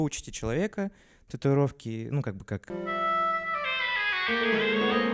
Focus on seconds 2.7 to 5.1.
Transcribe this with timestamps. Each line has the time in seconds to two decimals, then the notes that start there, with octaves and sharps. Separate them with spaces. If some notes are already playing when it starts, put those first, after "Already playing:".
Already playing: F3 G3
2.87 E5
3.33 E5
3.44 E5
3.54 D5
3.65 C5
3.81 B4
3.96 G#4
4.13 F#4
4.27 A#3 G4
4.41 A3 G#4
4.52 G#3 A#3
4.60 C5
4.75 C#5
4.81 B3
4.91 A#3 C4 D#5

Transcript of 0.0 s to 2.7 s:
учите человека татуировки, ну, как бы, как